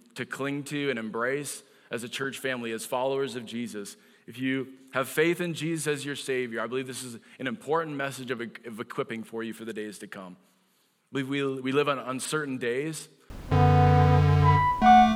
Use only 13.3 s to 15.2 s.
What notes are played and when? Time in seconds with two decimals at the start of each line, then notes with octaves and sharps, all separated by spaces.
13.51 F#2 D3 B3
14.43 B5
14.82 A3 F#5 D6